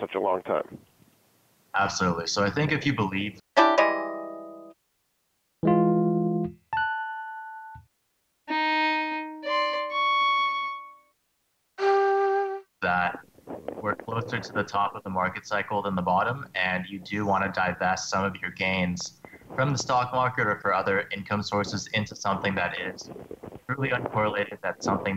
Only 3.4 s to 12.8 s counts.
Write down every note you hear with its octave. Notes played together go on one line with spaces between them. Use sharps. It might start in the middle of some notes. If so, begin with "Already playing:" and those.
C#4 D4 E4 G4
E3 G3 G#3 D#5
E3 G#3 F4
A5 F#6
D#4
D5 C6
C#6
G4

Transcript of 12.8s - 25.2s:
that we're closer to the top of the market cycle than the bottom, and you do want to divest some of your gains from the stock market or for other income sources into something that is truly uncorrelated, that's something